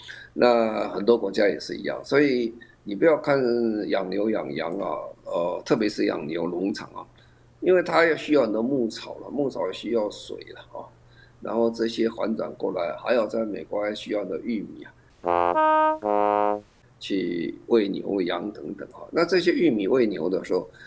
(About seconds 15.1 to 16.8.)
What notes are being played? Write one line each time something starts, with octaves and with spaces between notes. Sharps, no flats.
F2
D#4
G#2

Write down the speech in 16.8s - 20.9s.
去喂牛羊等等啊，那这些玉米喂牛的时候，